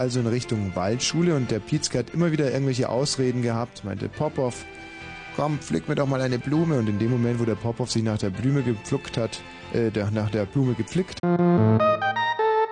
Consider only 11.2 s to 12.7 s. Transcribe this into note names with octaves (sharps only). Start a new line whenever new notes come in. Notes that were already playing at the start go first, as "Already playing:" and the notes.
F3
F3
A2
D#5
G5
A#5
A4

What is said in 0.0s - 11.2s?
also in Richtung Waldschule und der Pietzke hat immer wieder irgendwelche Ausreden gehabt, meinte Popov, komm, pflück mir doch mal eine Blume. Und in dem Moment, wo der Popov sich nach der Blume gepflückt hat, äh, der, nach der Blume gepflückt